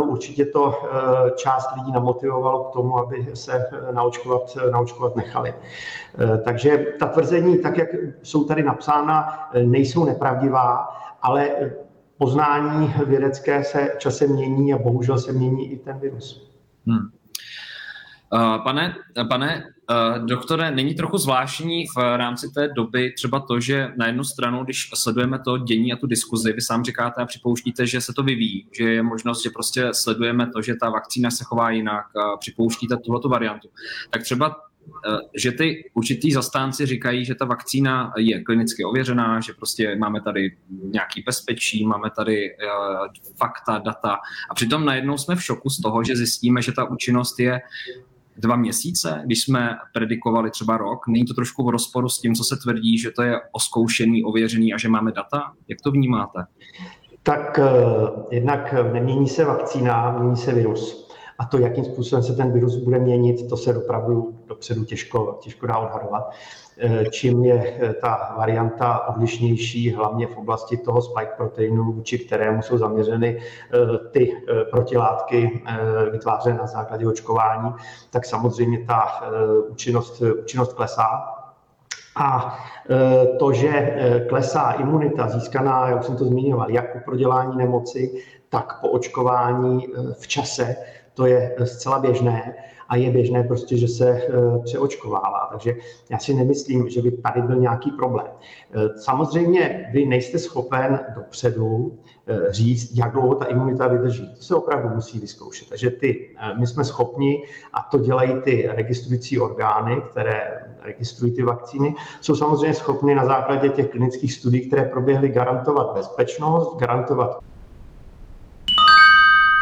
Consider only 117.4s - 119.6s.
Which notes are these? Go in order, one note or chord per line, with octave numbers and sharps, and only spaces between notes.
F#7
D#6
G6
C#7